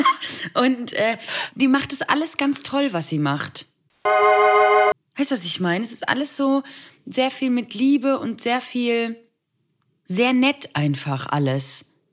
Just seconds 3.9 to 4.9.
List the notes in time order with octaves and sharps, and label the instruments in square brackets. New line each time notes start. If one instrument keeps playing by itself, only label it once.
[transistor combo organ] G#4 D#5 F#5 C6